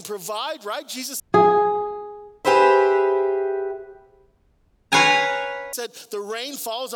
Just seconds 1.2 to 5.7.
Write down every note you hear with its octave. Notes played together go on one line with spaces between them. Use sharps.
G#4
G4 G#4 B4 C5 E5
B4 C#5 F5 G#5 A#5